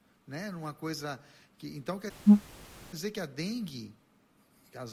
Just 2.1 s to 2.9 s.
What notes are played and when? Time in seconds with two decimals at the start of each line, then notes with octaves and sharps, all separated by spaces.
2.26 G#3